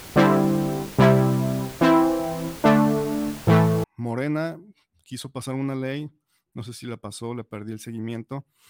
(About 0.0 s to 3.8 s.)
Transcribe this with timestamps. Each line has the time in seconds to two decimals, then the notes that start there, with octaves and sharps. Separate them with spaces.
0.16 D3 G3 C4 E4
0.99 C3 G3 E4
1.81 E3 C4 E4
2.64 D3 A3 D4
3.47 A2 E3 A3